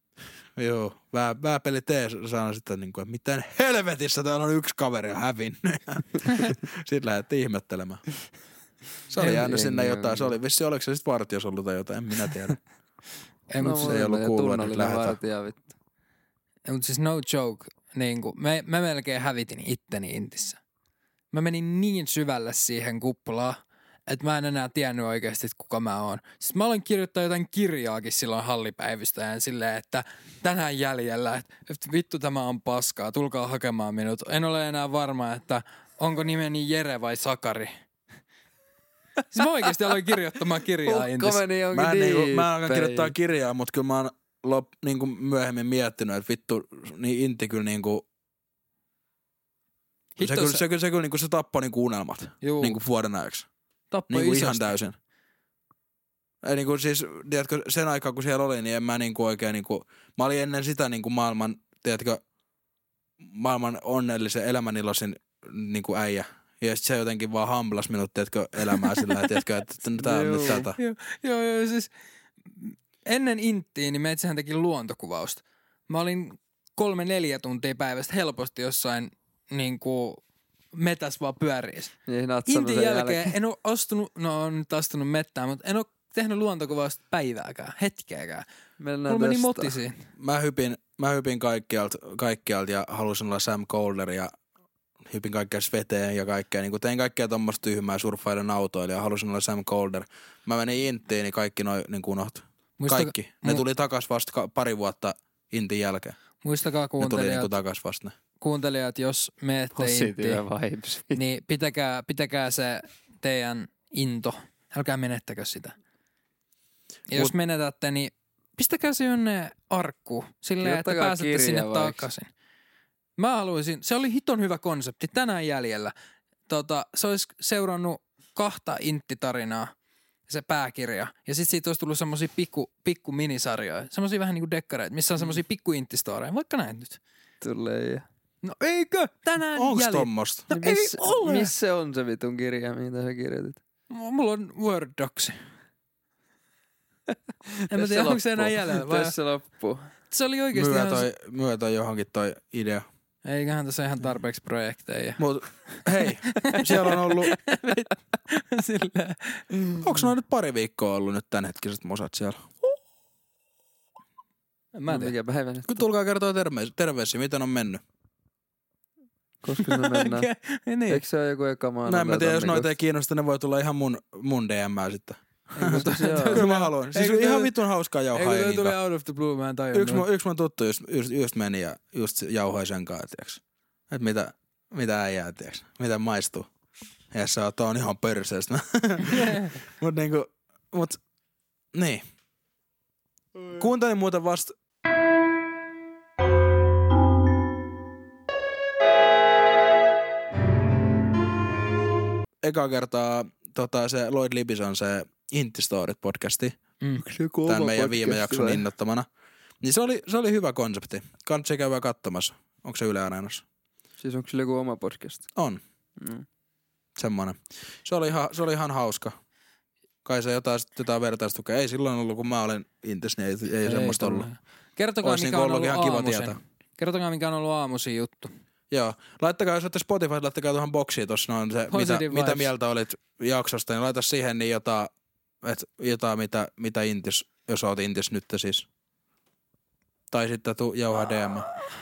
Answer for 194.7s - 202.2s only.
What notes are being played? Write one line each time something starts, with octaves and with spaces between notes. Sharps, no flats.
E4
F2 F#4 C5 F#5 B5 B6
B3 C4 B5
A6
C#5
A#2 F3 G#4 E5
B1 G2 A#2 C#3 F#3 G3 A3
A2 C3 A4
F4
G#2 D7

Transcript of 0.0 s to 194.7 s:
Joo, vää, vääpeli T sanoi sitten, niin kuin, että miten helvetissä täällä on yksi kaveri on hävinnyt. sitten lähdettiin ihmettelemään. Se oli En- jäänyt en- sinne en- jotain. Se oli vissi, oliko se sitten vartijos ollut tai jotain, en minä tiedä. Ei, mut, se ei ollut kuullut, että lähdetään. vittu. mut siis no joke. Niin kuin, mä, mä melkein hävitin itteni intissä. Mä menin niin syvälle siihen kuplaan, että mä en enää tiennyt oikeasti, että kuka mä oon. Siis mä aloin kirjoittaa jotain kirjaakin silloin hallipäivystäjän silleen, että tänään jäljellä, että, että vittu tämä on paskaa, tulkaa hakemaan minut. En ole enää varma, että onko nimeni Jere vai Sakari. Siis mä oikeasti aloin kirjoittamaan kirjaa Ukko meni jonkin Mä en, niinku, mä en alkaa diippeihin. kirjoittaa kirjaa, mutta kyllä mä oon lop, niinku myöhemmin miettinyt, että vittu, niin Intti kyllä niinku, se, Hitto kyllä, se- se, kyllä, se, kyllä niinku, se tappoi niinku unelmat Juu, niinku vuoden ajaksi. Tappoi Niinku isosti. ihan täysin. Ei niinku siis, tiedätkö, sen aikaa kun siellä oli, niin en mä niinku oikein niinku, mä olin ennen sitä niinku maailman, tiedätkö, maailman onnellisen elämäniloisin niinku äijä. Ja sit se jotenkin vaan hamblas minut, tiedätkö, elämää sillä, tiedätkö, että tää on nyt tätä. Joo, joo, joo, siis ennen Inttiin, niin meitsähän teki luontokuvausta. Mä olin kolme neljä tuntia päivästä helposti jossain niin kuin metäs vaan pyöriis. Niin Intin sen jälkeen en ole astunut, no on nyt astunut mettään, mutta en ole tehnyt luontokuvausta päivääkään, hetkeäkään. Mennään Mulla meni tästä. moti siinä. Mä hypin, mä hypin kaikkialta, kaikkialta ja halusin olla Sam Calder ja hypin kaikkea sveteen ja kaikkea. Niin tein kaikkea tommoista tyhmää surffailen autoilla ja halusin olla Sam Calder. Mä menin Inttiin, niin kaikki noin niin unohtu. Muistaka- Kaikki. Ne mu- tuli takas vasta pari vuotta Intin jälkeen. Muistakaa Ne tuli kuuntelijat, niinku takas vasta ne. Kuuntelijat jos menette Positiivinen vibes. niin pitäkää, pitäkää se teidän into. Älkää menettäkö sitä. Ja jos Mut- menetätte, niin pistäkää se jonne arkkuun. Silleen, että pääsette sinne vaikka. takaisin. Mä haluaisin, se oli hiton hyvä konsepti tänään jäljellä. Tota, se olisi seurannut kahta inttitarinaa, se pääkirja. Ja sitten siitä olisi tullut semmosia pikku, pikku minisarjoja. Semmosia vähän niinku dekkareita, missä on semmosia pikku inttistoreja. Vaikka näin nyt. Tulee. No eikö? Tänään Onks jäljellä. tommosta? No Niin ei missä, ole. missä on se vitun kirja, mitä sä kirjoitit? Mulla on Word Docs. En mä Tässä tiedä, onko se enää jäljellä. Vai? Tässä loppuu. Se oli oikeesti ihan... toi, myö toi johonkin toi idea. Eiköhän tässä ihan tarpeeksi projekteja. Mut hei, siellä on ollut, Silleen. onks noin nyt pari viikkoa ollut nyt tämänhetkiset musat siellä? Mä en No, tiedä. Mikä päivä nyt? Tulkaa kertoa terveisiä, terveisiä, miten on mennyt. Koska me mennään. niin. Eikö se ole joku eka maanantai? Näin mä tiedän, jos noita ei kiinnosta, ne voi tulla ihan mun, mun DM sitten. Eikö? Kyllä mä haluan. Siis Eikö ihan vitun hauskaa Eikö jauhaa toi jengin tuli out of the blue, mä en tajunnut. Yksi mun, yksi mun tuttu just, just, just meni ja just jauhoi sen kanssa, tiiäks. Et mitä, mitä äijää, tiiäks. Mitä maistuu. Ja se on, tää on ihan perseestä. mut niinku, mut, niin. Kuuntelin muuten vasta